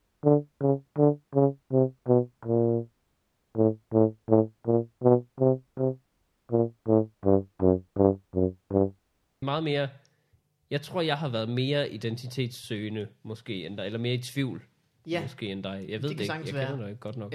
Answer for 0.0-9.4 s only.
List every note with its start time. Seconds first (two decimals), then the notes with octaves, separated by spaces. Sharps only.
0.24 D3
0.61 C#3
0.97 D3
1.35 C#3
1.72 C3
2.08 B2
2.45 A#2
3.56 A2
3.93 A2
4.29 A2
4.67 A#2
5.03 B2
5.40 C3
5.77 C3
6.51 A#2
6.87 A2
7.25 G2
7.61 F#2
7.97 G2
8.35 F#2
8.72 G2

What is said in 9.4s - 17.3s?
meget mere... Jeg tror, jeg har været mere identitetssøgende, måske, end der, eller mere i tvivl. Ja. måske end dig. Jeg ved Det det, ikke. Jeg kender dig ikke godt nok.